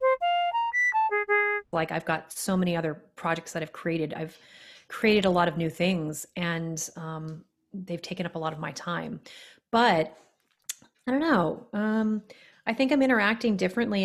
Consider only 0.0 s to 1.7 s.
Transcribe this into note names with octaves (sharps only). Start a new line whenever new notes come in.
C5
F5
A#5
B6
A5
G#4
G#4